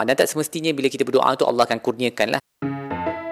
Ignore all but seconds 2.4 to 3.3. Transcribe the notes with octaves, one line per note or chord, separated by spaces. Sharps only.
C#3
F2
E4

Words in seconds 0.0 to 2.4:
Dan tak semestinya bila kita berdoa tu Allah akan kurniakan lah.